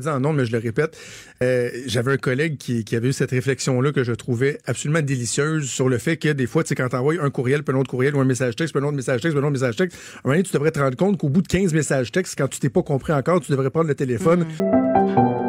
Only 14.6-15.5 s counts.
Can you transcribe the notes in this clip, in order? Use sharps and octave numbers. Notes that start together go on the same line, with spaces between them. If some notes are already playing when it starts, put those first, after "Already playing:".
Already playing: G3 E5
C4 E5
G3 G5
B2 G5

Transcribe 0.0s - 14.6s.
dit en nom, mais je le répète, euh, j'avais un collègue qui, qui, avait eu cette réflexion-là que je trouvais absolument délicieuse sur le fait que des fois, tu sais, quand t'envoies un courriel, puis un autre courriel, ou un message texte, puis un autre message texte, puis un autre message texte, à un moment donné, tu devrais te rendre compte qu'au bout de 15 messages textes, quand tu t'es pas compris encore, tu devrais prendre le téléphone